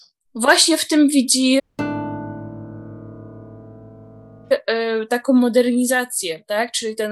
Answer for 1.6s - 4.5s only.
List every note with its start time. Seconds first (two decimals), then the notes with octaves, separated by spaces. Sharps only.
1.79 G#1 A2 D4 F#6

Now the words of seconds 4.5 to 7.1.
y, taką modernizację, tak? Czyli ten